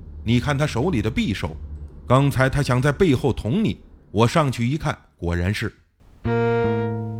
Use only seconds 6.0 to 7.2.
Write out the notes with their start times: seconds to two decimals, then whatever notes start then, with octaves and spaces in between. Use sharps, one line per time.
6.25 A#2 A#3
6.64 A2